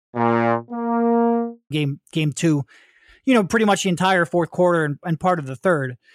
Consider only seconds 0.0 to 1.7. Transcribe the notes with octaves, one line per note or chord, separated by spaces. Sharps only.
A#2
A#3